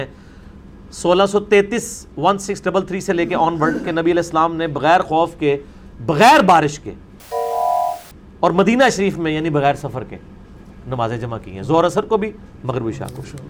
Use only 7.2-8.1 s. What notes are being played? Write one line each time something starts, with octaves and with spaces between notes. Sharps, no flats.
A#4 D5 F5 F#5 B5
D#5 F5 F#5 G#5 B5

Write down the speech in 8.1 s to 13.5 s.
اور مدینہ شریف میں یعنی بغیر سفر کے نمازیں جمع کی ہیں۔ زور اثر کو بھی مغربی شاہ کو